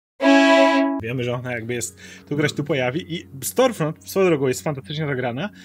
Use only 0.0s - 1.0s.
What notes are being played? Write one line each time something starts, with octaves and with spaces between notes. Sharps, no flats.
C#4 E4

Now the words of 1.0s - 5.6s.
Wiemy, że ona jakby jest, tu grać tu pojawi i Stormfront swoją drogą jest fantastycznie zagrana,